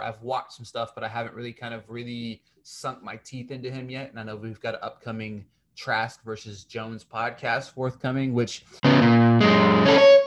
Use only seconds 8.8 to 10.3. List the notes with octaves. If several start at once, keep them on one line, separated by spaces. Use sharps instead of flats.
C#3 B3
A#2
F#2 G#3
C#4 A4
C#5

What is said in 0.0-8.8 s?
I've watched some stuff, but I haven't really kind of really sunk my teeth into him yet. And I know we've got an upcoming Trask versus Jones podcast forthcoming, which